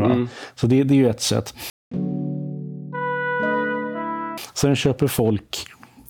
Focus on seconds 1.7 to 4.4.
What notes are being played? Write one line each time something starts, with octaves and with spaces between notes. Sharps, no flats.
D3 F#3 B3
B4
A3 D4 D#5
E4